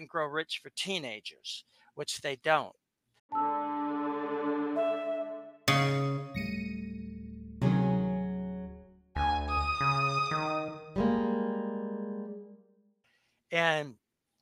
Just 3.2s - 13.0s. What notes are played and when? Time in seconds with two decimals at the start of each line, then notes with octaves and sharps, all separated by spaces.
3.32 D3 G#3 D4 A5 E6
4.76 E5
5.68 C#3
6.34 D1 G3 A3 A#6 C#7 D#7
7.62 C3 D#3 F#3 C#4 G#4
9.16 D2 G#5
9.48 D#6
9.81 C#3
10.31 D#3
10.96 G3 G#3 A#3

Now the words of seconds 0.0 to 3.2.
and Grow Rich for teenagers, which they don't.